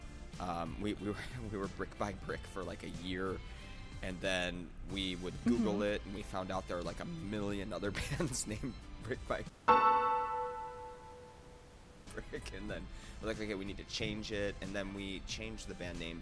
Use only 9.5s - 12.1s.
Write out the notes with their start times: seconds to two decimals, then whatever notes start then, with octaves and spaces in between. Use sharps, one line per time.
9.68 B4 A5 C#6 E6